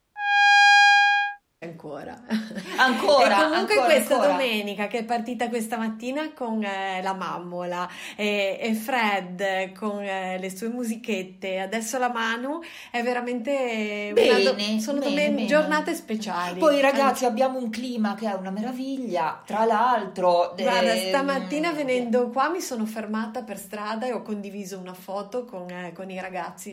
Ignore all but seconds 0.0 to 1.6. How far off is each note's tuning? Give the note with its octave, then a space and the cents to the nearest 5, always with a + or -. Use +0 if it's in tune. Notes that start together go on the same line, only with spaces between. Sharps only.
G#5 -35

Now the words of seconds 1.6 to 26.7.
ancora. Ancora, E comunque ancora, questa ancora. domenica che è partita questa mattina con eh, la mammola e, e Fred con eh, le sue musichette, adesso la Manu, è veramente una do- Bene, sono bene, domen- bene. giornate speciali. Poi ragazzi Anzi, abbiamo un clima che è una meraviglia, tra l'altro... Guarda, ehm, stamattina venendo qua mi sono fermata per strada e ho condiviso una foto con, eh, con i ragazzi